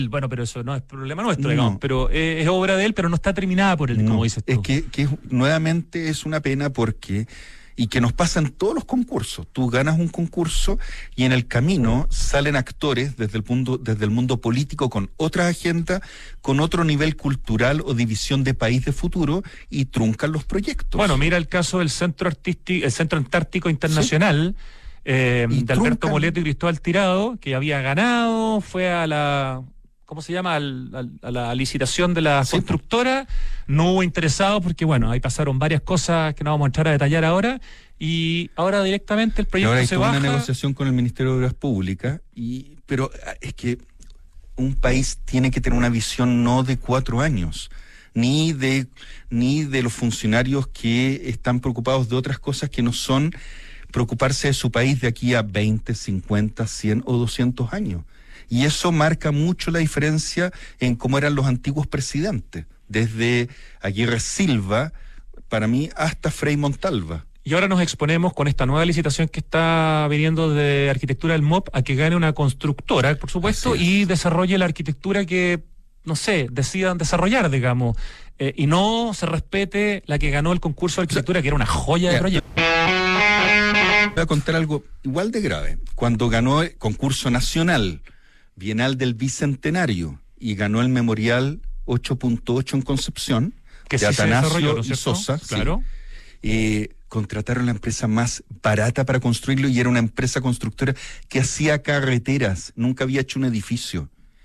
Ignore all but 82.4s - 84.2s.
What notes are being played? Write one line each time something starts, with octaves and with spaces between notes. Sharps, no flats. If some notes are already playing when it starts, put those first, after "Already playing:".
E3
F#3
G#3
F#3
G#3
G#3
F#3
G#3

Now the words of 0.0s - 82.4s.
él. Bueno, pero eso no es problema nuestro, No. digamos. Pero eh, es obra de él, pero no está terminada por él, no, como dices tú. es que, nuevamente es una pena porque y que nos pasa en todos los concursos. Tú ganas un concurso y en el camino salen actores desde el mundo, desde el mundo político con otra agenda, con otro nivel cultural o división de país de futuro y truncan los proyectos. Bueno, mira el caso del Centro Artístico, el Centro Antártico Internacional. eh, Y de Alberto Moleto y Cristóbal Tirado, que había ganado, fue a la, ¿cómo se llama? Al- al- a la licitación de la Sí, constructora, no hubo interesado porque, bueno, ahí pasaron varias cosas que no vamos a entrar a detallar ahora, y ahora directamente el Y proyecto ahora hay se baja. una negociación con el Ministerio de Obras Públicas, y, pero ah, es que un país tiene que tener una visión no de cuatro años, ni de, ni de los funcionarios que están preocupados de otras cosas que no son preocuparse de su país de aquí a 20, 50, 100 o 200 años. Y eso marca mucho la diferencia en cómo eran los antiguos presidentes, desde Aguirre Silva, para mí, hasta Frei Montalva. Y ahora nos exponemos con esta nueva licitación que está viniendo de arquitectura del MOP a que gane una constructora, por supuesto, y desarrolle la arquitectura que, no sé, decidan desarrollar, digamos. Eh, y no se respete la que ganó el concurso de arquitectura, que era una joya de proyecto.